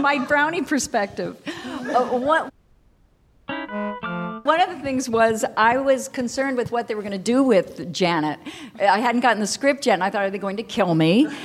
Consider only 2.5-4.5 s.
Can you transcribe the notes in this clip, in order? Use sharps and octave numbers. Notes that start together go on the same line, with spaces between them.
C#4 D#4 E4
G#3 B4
F3 A3 D6 F6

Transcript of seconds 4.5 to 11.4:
one of the things was I was concerned with what they were going to do with Janet. I hadn't gotten the script yet, and I thought, are they going to kill me?